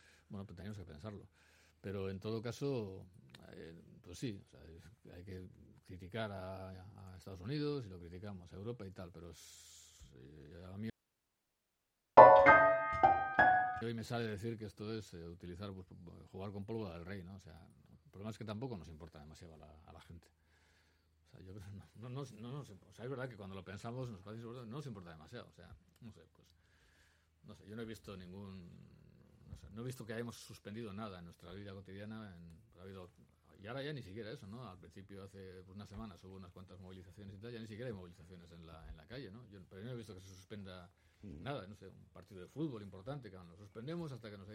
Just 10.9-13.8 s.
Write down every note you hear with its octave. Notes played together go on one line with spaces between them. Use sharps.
C#5 D#5 F#5 A5 B5 C6
E5 A5 D#6 G6 A#6 C7
G5
F#5 G#6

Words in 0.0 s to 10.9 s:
Bueno, pues tenemos que pensarlo. Pero en todo caso, eh, pues sí, o sea, hay que criticar a, Estados Unidos y lo criticamos a Europa y tal, pero eh, a mí